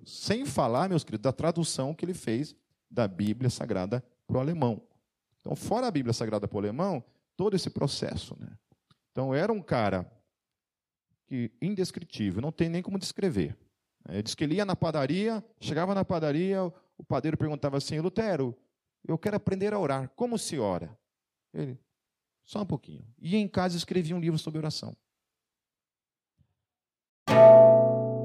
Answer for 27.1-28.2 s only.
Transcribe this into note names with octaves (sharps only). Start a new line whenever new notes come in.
B2 A3 C#4 G4